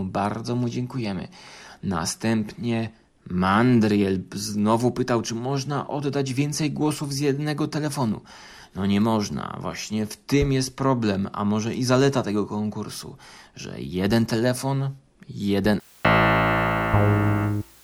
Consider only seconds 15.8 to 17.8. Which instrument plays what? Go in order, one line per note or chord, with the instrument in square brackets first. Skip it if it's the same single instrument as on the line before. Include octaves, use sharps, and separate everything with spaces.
[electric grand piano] A1
[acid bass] G#2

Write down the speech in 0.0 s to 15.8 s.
bardzo mu dziękujemy. Następnie Mandriel znowu pytał, czy można oddać więcej głosów z jednego telefonu. No nie można, właśnie w tym jest problem, a może i zaleta tego konkursu, że jeden telefon, jeden